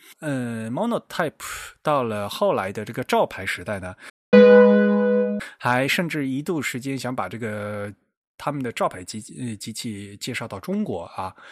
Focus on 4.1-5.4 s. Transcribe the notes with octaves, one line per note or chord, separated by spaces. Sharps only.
G#3 B4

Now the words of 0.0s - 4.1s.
嗯，monotype 到了后来的这个照排时代呢，